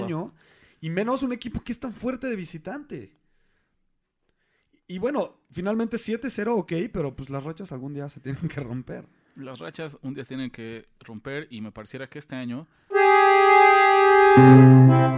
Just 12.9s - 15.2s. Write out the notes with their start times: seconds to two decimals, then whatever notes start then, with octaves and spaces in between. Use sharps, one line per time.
12.93 G4 G#4
14.37 C3
14.86 C4 E4